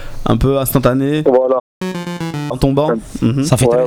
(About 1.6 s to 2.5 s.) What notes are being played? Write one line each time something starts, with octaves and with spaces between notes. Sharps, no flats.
F#3
F3
F3
E3
D3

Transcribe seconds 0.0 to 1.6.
un peu instantanée Voilà.